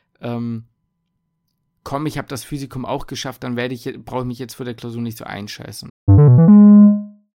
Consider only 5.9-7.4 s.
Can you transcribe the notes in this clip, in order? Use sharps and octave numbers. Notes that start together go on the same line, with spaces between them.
G2
D3
B2
E3
G#3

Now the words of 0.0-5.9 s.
ähm, komm, ich habe das Physikum auch geschafft, dann werde ich, brauche ich mich jetzt vor der Klausur nicht so einscheißen.